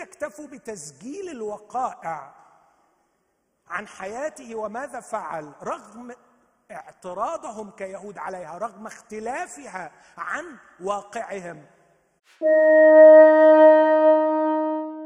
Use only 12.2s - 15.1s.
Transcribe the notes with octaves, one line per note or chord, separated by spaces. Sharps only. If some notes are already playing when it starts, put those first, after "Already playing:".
D#4 D#5